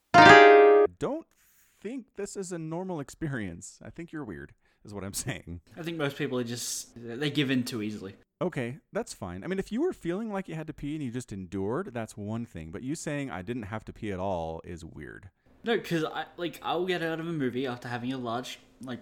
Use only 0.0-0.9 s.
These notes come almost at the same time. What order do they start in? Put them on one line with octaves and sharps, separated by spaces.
F4 D#4 D5 G4 G#4